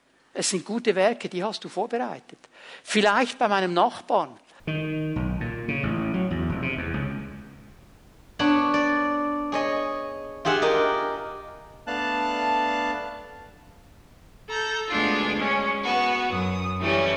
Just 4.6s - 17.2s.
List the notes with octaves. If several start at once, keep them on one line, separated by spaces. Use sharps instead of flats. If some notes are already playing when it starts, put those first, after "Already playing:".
D#3
B1
A#2
C#3
A1
F#3
E2
F1
C3
E2
C#2
B3 D4 C#5 F#5
D5
G#4 C#5 D#5
F4 G4 G#4 E5 F#5
G4 A#4 D#5
A3 B3 D4 F5 A5 F#6
A4 A#5 G6
D2 G#3 B3 D4 F4 G#6
G#3 C#4
B3 F#4 B4
F#2 D#6
E3 G3 A3 C#4